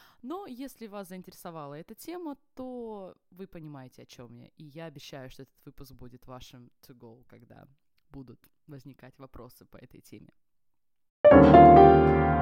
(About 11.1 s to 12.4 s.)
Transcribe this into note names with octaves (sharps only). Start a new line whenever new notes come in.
D5
D#2 D3 G3 C4 C#4 C#5
F4 F5
G4 G5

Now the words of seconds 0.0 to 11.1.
Но если вас заинтересовала эта тема, то вы понимаете, о чем я. И я обещаю, что этот выпуск будет вашим to go, когда будут возникать вопросы по этой теме.